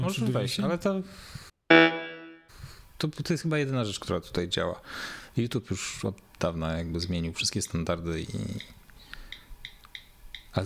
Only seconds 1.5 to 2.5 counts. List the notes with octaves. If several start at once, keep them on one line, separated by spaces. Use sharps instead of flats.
E3